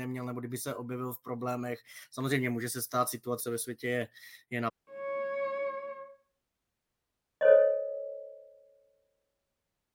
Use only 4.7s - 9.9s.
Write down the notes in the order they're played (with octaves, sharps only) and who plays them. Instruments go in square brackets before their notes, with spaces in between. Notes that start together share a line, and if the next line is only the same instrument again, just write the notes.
[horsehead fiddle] C#5
[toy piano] A4 C5 C#5 D#5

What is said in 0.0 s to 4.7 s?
neměl, nebo kdyby se objevil v problémech. Samozřejmě může se stát, situace ve světě je, je na